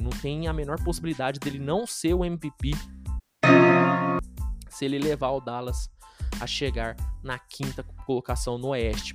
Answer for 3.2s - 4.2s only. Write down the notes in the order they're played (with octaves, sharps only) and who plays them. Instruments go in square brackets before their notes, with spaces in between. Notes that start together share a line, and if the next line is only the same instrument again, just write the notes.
[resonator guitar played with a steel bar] C3 F3 C#4 F4 D#5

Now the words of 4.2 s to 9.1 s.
se ele levar o Dallas a chegar na quinta colocação no Oeste.